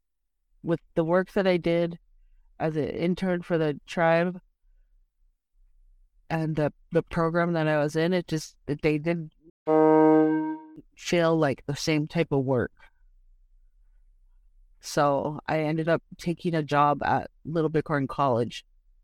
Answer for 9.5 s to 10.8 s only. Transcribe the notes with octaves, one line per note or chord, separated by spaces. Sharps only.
D#3 D#4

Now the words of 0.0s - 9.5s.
With the work that i did as an intern for the tribe and the the program that I was in, it just they didn't